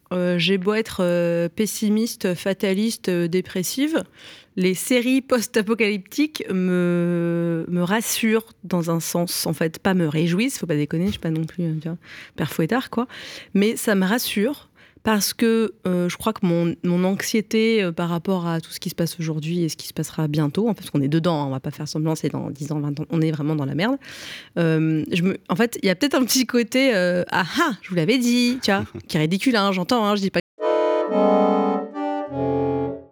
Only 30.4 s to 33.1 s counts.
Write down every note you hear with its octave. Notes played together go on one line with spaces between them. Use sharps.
D#4 F4 A4 B4 D5 D#5
G3 G#3 B3 C#4 A4 D#5
D4 G4 D5
F2 C3 C#4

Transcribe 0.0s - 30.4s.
euh, j'ai beau être euh, pessimiste, fataliste, dépressive, les séries post-apocalyptiques me, me rassurent dans un sens, en fait, pas me réjouissent, faut pas déconner, je suis pas non plus tu vois, père fouettard, quoi, mais ça me rassure parce que euh, je crois que mon, mon anxiété euh, par rapport à tout ce qui se passe aujourd'hui et ce qui se passera bientôt, en fait, parce qu'on est dedans, hein, on va pas faire semblant, c'est dans 10 ans, 20 ans, on est vraiment dans la merde. Euh, je me, en fait, il y a peut-être un petit côté euh, ah ah, je vous l'avais dit, tu vois, qui est ridicule, hein, j'entends, hein, je dis pas